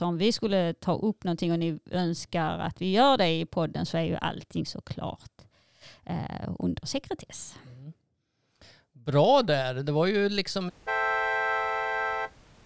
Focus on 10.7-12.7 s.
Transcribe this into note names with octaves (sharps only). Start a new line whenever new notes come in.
A4 C5 E5 G5